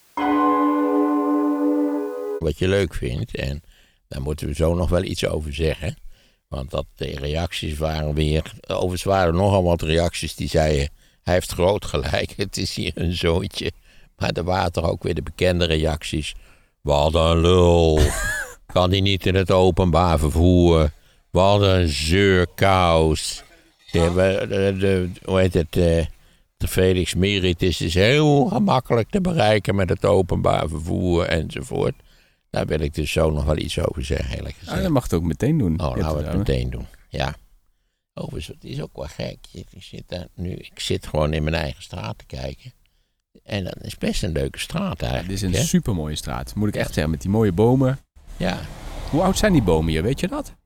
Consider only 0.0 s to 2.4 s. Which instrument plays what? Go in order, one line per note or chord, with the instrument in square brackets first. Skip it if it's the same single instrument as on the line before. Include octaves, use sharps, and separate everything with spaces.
[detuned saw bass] D4 [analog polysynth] G#4 B4 [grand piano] F#5 C6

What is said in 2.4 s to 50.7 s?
wat je leuk vindt. En daar moeten we zo nog wel iets over zeggen. Want dat de reacties waren weer. Overigens waren er nogal wat reacties die zeiden. Hij heeft groot gelijk, het is hier een zoontje. Maar er waren toch ook weer de bekende reacties. Wat een lul. Kan hij niet in het openbaar vervoer? Wat een zeurkous. De, de, de- hoe heet het? eh, de Felix Meritis is heel gemakkelijk te bereiken met het openbaar vervoer enzovoort. Daar wil ik dus zo nog wel iets over zeggen, eerlijk Ah, gezegd. dan mag het ook meteen doen. Oh, laten we het meteen doen. Ja. Overigens, het is ook wel gek. Ik zit, daar nu, ik zit gewoon in mijn eigen straat te kijken. En dat is best een leuke straat Ja, dit eigenlijk. is een hè? supermooie straat. Moet ik echt zeggen, met die mooie bomen. Ja, Hoe oud zijn die bomen hier, weet je dat?